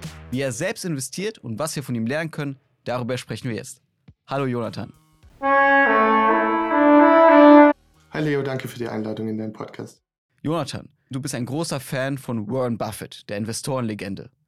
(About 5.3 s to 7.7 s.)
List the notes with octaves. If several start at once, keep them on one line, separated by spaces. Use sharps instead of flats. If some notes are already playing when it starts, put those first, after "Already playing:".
C#4
A3
E4
D4
E4
D4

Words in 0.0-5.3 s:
Wie er selbst investiert und was wir von ihm lernen können, darüber sprechen wir jetzt. Hallo Jonathan.